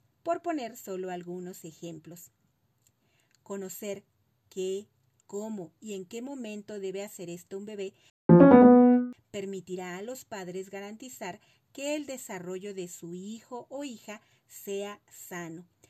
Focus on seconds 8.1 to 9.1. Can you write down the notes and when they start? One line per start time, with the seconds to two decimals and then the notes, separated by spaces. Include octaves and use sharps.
8.29 F3
8.40 C#4
8.51 B3
8.62 B3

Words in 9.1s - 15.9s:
permitirá a los padres garantizar que el desarrollo de su hijo o hija sea sano.